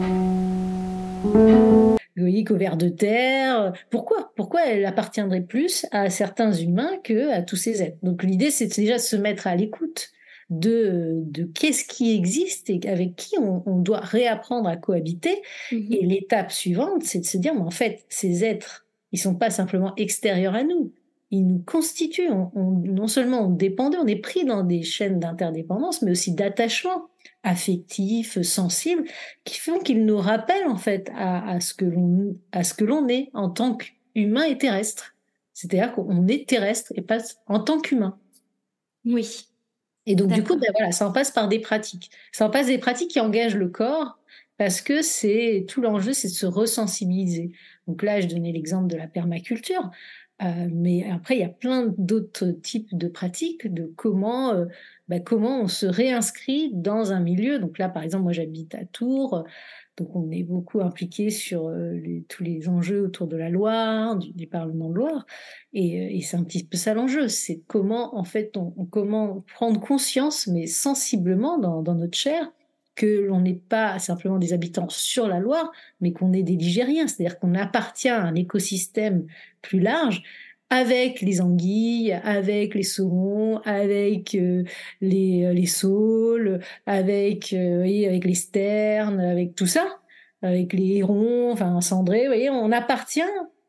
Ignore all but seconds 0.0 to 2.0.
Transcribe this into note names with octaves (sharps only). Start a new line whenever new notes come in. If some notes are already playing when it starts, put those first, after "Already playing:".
Already playing: F#3
G#3
A3
B3
A3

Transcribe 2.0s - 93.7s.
voyez qu'au vers de terre. Pourquoi? Pourquoi elle appartiendrait plus à certains humains que à tous ces êtres? Donc l'idée c'est déjà de se mettre à l'écoute de, de qu'est-ce qui existe et avec qui on, on doit réapprendre à cohabiter. Mhm. Et l'étape suivante, c'est de se dire, mais en fait, ces êtres, ils sont pas simplement extérieurs à nous, ils nous constituent. On, non seulement on dépend on est pris dans des chaînes d'interdépendance, mais aussi d'attachement affectif, sensible, qui font qu'ils nous rappellent en fait à, à ce que l'on à ce que l'on est en tant qu'humain et terrestre. C'est-à-dire qu'on est terrestre et pas en tant qu'humain. Oui. Et donc du coup, ben voilà, ça en passe par des pratiques. Ça en passe des pratiques qui engagent le corps parce que c'est tout l'enjeu, c'est de se resensibiliser. Donc là, je donnais l'exemple de la permaculture, euh, mais après, il y a plein d'autres types de pratiques de comment euh, ben, comment on se réinscrit dans un milieu. Donc là, par exemple, moi, j'habite à Tours. Donc on est beaucoup impliqué sur euh, tous les enjeux autour de la Loire, du, Parlement de Loire, et, c'est un petit peu ça l'enjeu, c'est comment en fait on, comment prendre conscience, mais sensiblement dans, dans notre chair, que l'on n'est pas simplement des habitants sur la Loire, mais qu'on est des Ligériens, c'est-à-dire qu'on appartient à un écosystème plus large avec les anguilles, avec les saumons, avec euh, les, euh, les saules, avec, euh, avec les sternes, avec tout ça, avec les hérons, enfin cendrés, vous voyez, on appartient